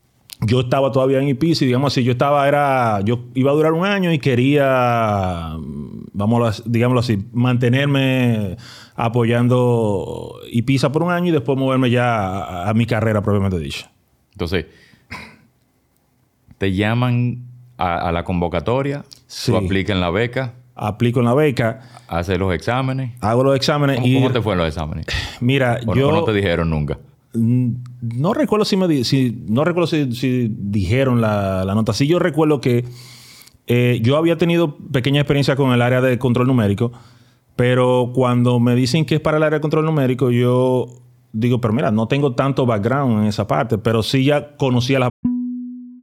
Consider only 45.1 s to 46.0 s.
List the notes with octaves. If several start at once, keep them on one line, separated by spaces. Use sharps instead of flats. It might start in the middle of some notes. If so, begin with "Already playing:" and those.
B3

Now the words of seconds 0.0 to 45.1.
yo estaba todavía en y digamos así, yo estaba, era, yo iba a durar un año y quería, vamos, digámoslo así, mantenerme apoyando IPISA por un año y después moverme ya a, mi carrera propiamente dicha. Entonces, te llaman a, la convocatoria, sí. tú aplicas en la beca. Aplico en la beca. Haces los exámenes. Hago los exámenes ¿Cómo, y... ¿Cómo te fueron los exámenes? Mira, yo... no te dijeron nunca? Mm, no recuerdo si me si, no recuerdo si, dijeron la, nota. Sí, yo recuerdo que eh, yo había tenido pequeña experiencia con el área de control numérico, pero cuando me dicen que es para el área de control numérico, yo digo, pero mira, no tengo tanto background en esa parte, pero sí ya conocía las